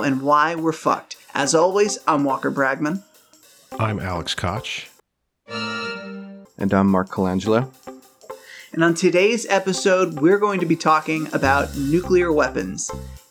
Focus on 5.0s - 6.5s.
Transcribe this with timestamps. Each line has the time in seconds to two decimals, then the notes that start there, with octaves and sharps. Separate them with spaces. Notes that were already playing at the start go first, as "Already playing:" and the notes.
5.49 A2 A#4 D5 E6 F6
5.86 G3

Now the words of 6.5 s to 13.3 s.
And I'm Mark Colangelo. And on today's episode, we're going to be talking about nuclear weapons